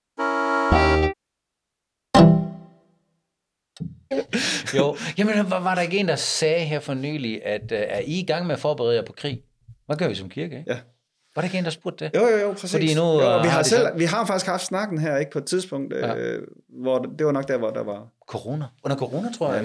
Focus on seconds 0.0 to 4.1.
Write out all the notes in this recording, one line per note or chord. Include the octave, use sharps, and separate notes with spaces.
C#4 E4 A#4
D#2 G4
E3 G3 C4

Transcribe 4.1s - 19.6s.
jo, jamen var, var der ikke en, der sagde her for nylig, at uh, er I i gang med at forberede jer på krig? Hvad gør vi som kirke? Ikke? Ja. Var det ikke en, der spurgte det? Jo, jo, jo, præcis. Fordi nu, jo, vi, har, har selv, så... vi har faktisk haft snakken her ikke på et tidspunkt, ja. øh, hvor det var nok der, hvor der var... Corona? Under corona, tror jeg.